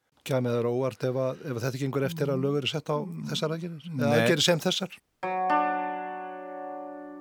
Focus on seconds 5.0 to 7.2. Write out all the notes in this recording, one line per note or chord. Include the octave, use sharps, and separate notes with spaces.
F#3
D4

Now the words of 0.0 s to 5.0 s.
kemur það óvart ef, að, ef þetta einhver eftir að lögur er sett á þessar aðgerir? Eða aðgerir sem þessar?